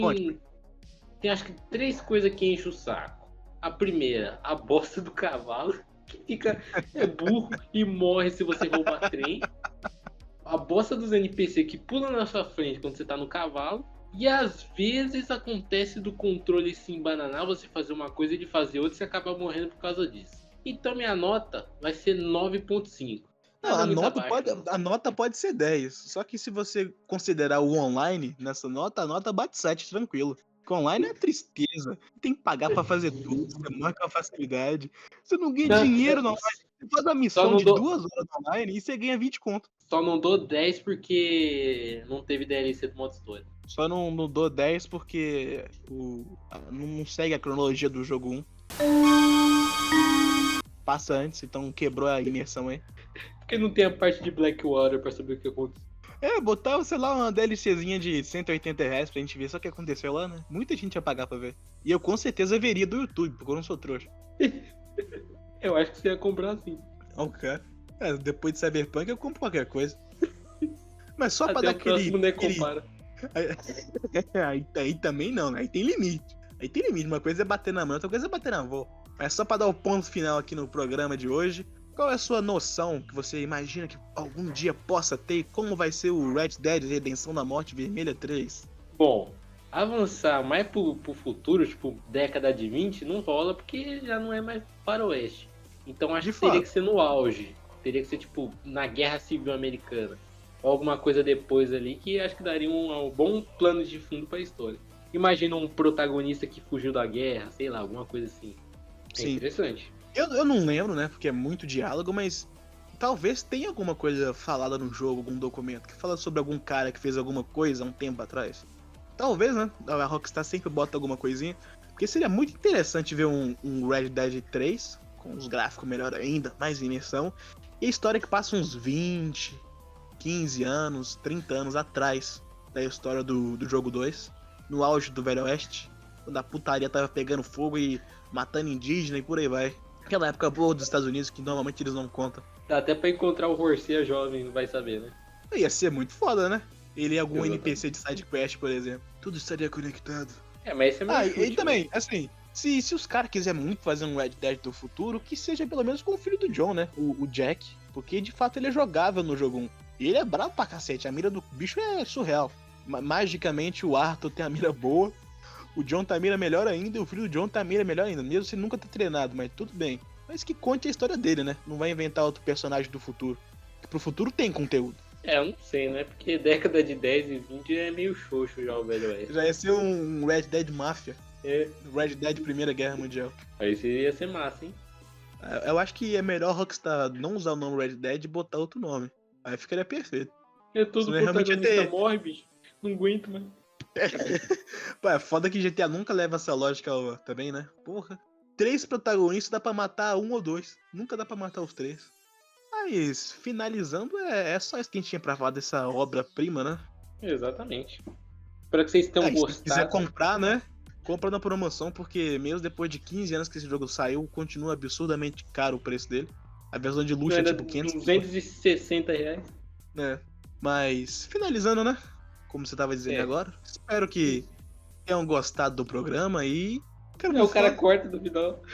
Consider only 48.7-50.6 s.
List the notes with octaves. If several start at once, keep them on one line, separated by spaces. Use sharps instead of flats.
D4 D5
C#6 D#6 G6
C#4 D#4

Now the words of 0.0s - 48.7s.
Pode. Tem acho que três coisas que enchem o saco. A primeira, a bosta do cavalo, que fica é burro e morre se você roubar trem. A bosta dos NPC que pula na sua frente quando você tá no cavalo. E às vezes acontece do controle se embananar, você fazer uma coisa e ele fazer outra e você acaba morrendo por causa disso. Então minha nota vai ser 9.5. Não, a nota, abaixo, pode, a nota pode ser 10. Só que se você considerar o online nessa nota, a nota bate 7 tranquilo. Porque online é tristeza. Tem que pagar pra fazer tudo. Você morre com a facilidade. Você não ganha Não, dinheiro no online. Você faz uma missão de dou- duas horas online e você ganha 20 conto. Só não dou 10 porque não teve DLC do modo história. Só não, não dou 10 porque o, a- não segue a cronologia do jogo 1.